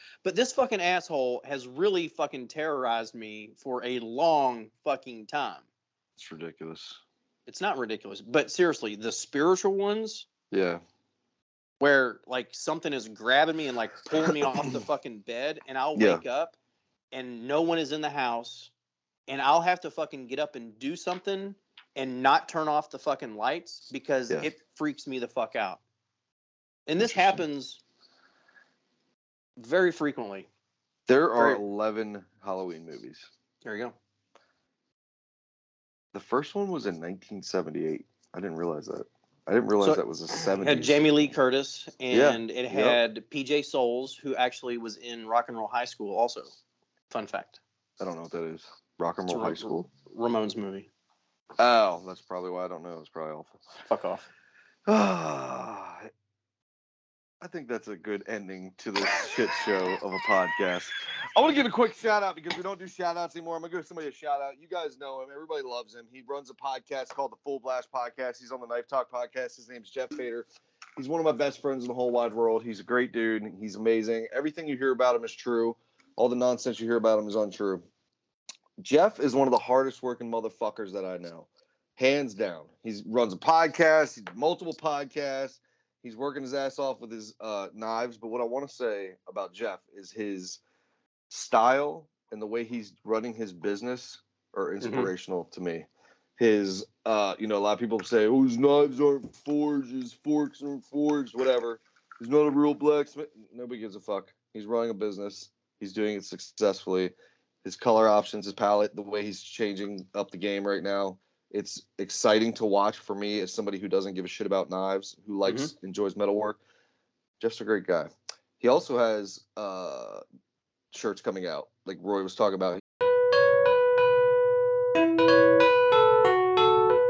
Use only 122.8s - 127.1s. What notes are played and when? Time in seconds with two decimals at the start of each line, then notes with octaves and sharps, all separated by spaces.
123.01 B4
123.33 C#5
123.66 B4
123.98 B4
124.95 E4
125.18 B4
125.28 C#5
125.60 B4
125.92 A4
126.25 F#4
126.57 A4
126.90 B4